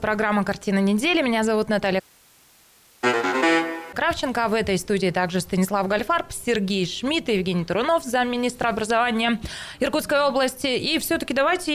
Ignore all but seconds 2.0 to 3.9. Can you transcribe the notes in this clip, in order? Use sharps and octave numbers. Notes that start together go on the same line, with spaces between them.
B2
A#2
F#2
C3
E3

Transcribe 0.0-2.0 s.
программа «Картина недели». Меня зовут Наталья